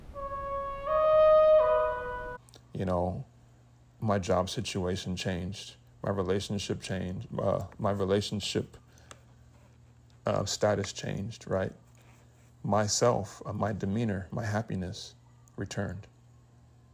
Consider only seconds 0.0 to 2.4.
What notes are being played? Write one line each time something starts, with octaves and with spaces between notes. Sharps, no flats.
C#5
D#5
B4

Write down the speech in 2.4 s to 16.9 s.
you know, my job situation changed, my relationship changed, uh, my relationship uh, status changed, right? Myself, uh, my demeanor, my happiness returned.